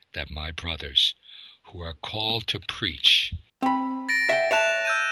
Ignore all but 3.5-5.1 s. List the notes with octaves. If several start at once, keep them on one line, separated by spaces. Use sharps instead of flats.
C4 B5
A6 A#6 D7
E5 F#5 G5
C#5 E5 A5 F#6 E7 F7
E6 G6 D#7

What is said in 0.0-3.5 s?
that my brothers who are called to preach